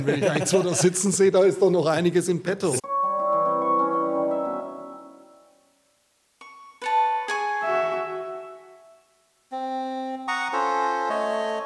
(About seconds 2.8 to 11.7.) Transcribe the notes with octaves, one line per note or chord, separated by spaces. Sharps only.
C#5
G3
E4
E3
C3
C#6
C#4
G3
D#3
E5
B2
C#6
B4 C#5 A5
G#4 G#5 C#6
F#4 E5
C4
F#5 A#5 C#6 D#6
C#4 F4 A4 C5
A3 C#5 D#5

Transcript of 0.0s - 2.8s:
Wenn ich ein, zwei da sitzen sehe, da ist doch noch einiges im Petto, Das,